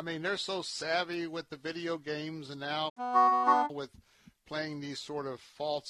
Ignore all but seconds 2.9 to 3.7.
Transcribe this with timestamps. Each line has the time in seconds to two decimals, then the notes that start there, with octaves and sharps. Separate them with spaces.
2.98 B3
3.14 F#4
3.31 B3
3.46 D4 F#4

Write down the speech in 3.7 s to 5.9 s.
with playing these sort of false